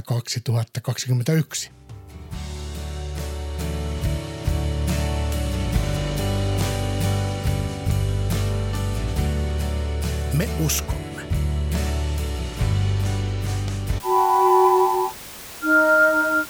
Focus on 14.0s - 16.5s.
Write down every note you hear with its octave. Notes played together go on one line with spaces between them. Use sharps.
F#4 G5 A5 B5
D#4 F6